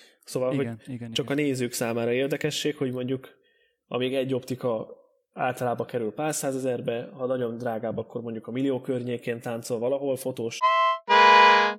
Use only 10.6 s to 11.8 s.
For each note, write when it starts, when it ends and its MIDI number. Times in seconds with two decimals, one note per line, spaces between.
10.63 10.93 76
10.63 10.93 84
11.10 11.69 56
11.10 11.69 58
11.10 11.69 71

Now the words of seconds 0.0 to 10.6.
Szóval, igen, hogy igen. csak igen. a nézők számára érdekesség, hogy mondjuk amíg egy optika általában kerül pár százezerbe, ha nagyon drágább, akkor mondjuk a millió környékén táncol valahol fotós